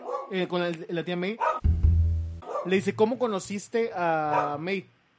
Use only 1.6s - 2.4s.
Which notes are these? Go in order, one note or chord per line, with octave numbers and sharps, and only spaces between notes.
E2
E2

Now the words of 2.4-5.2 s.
le dice, ¿cómo conociste a May?